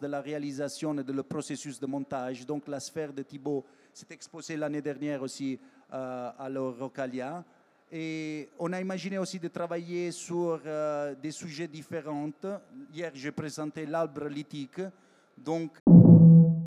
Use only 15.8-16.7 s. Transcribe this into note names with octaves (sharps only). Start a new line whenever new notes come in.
E3
A2
E3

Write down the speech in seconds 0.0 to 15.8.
de la réalisation et de le processus de montage. Donc la sphère de Thibault s'est exposée l'année dernière aussi à l'Eurocalia. Et on a imaginé aussi de travailler sur euh, des sujets différents. Hier, j'ai présenté l'arbre lithique, donc